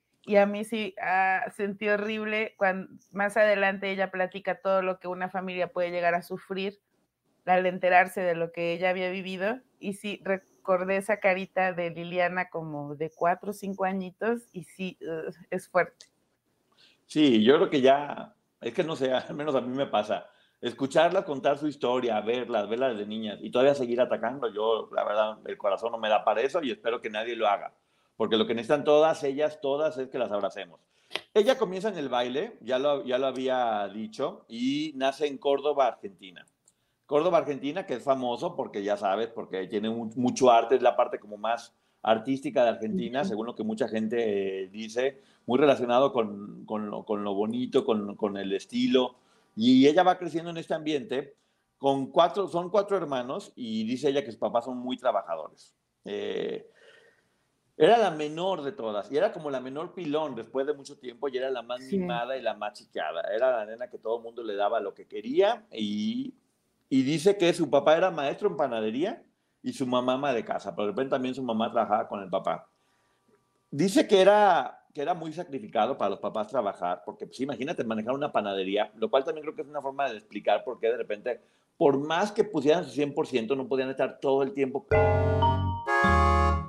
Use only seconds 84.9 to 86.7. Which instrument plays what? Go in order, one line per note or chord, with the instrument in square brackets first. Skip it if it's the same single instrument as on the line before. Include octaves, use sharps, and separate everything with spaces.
[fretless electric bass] F#1 [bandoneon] C3 [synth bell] A4 D#5 G#5
[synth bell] A#5
[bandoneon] F4 G#4 C#5
[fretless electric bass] D#2 G3 [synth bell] C#6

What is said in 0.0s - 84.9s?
y a mí sí ah, sentí horrible cuando más adelante ella platica todo lo que una familia puede llegar a sufrir al enterarse de lo que ella había vivido. Y sí, recordé esa carita de Liliana como de cuatro o cinco añitos y sí, es fuerte. Sí, yo creo que ya, es que no sé, al menos a mí me pasa. Escucharla contar su historia, verla, verla desde niñas y todavía seguir atacando, yo la verdad el corazón no me da para eso y espero que nadie lo haga porque lo que necesitan todas ellas, todas, es que las abracemos. Ella comienza en el baile, ya lo, ya lo había dicho, y nace en Córdoba, Argentina. Córdoba, Argentina, que es famoso porque ya sabes, porque tiene mucho arte, es la parte como más artística de Argentina, según lo que mucha gente eh, dice, muy relacionado con, con, lo, con lo, bonito, con, con, el estilo. Y ella va creciendo en este ambiente con cuatro, son cuatro hermanos y dice ella que sus papás son muy trabajadores. Eh, era la menor de todas y era como la menor pilón después de mucho tiempo y era la más mimada y la más chiqueada. Era la nena que todo el mundo le daba lo que quería y, y, dice que su papá era maestro en panadería y su mamá ama de casa, pero de repente también su mamá trabajaba con el papá. Dice que era, que era muy sacrificado para los papás trabajar, porque pues, imagínate manejar una panadería, lo cual también creo que es una forma de explicar por qué de repente por más que pusieran su 100%, no podían estar todo el tiempo.